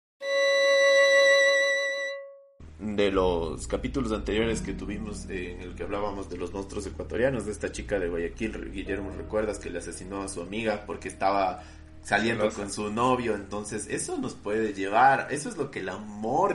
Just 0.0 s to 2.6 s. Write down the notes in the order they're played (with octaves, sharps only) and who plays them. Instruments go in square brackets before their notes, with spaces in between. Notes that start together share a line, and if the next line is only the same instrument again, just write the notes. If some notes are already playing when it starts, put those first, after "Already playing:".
[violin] C#5 B6